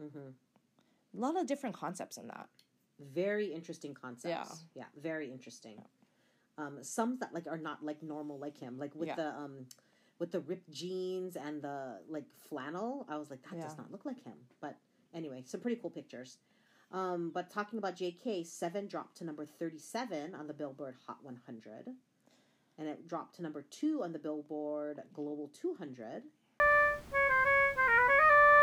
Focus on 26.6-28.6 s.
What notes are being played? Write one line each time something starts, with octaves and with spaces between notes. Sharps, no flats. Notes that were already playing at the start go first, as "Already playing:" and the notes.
Already playing: D5
C#5
C5
C#5
C5
A#4
B4
C#5
D#5
D5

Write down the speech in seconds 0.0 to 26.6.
Mm-hmm. A lot of different concepts in that. Very interesting concepts. Yeah. Yeah, very interesting. Um, some that like are not like normal like him, like with Yeah. the um, with the ripped jeans and the like flannel. I was like, that does not look like him. But anyway, some pretty cool pictures. Um, but talking about J.K., Seven dropped to number thirty-seven on the Billboard Hot 100, and it dropped to number two on the Billboard Global 200,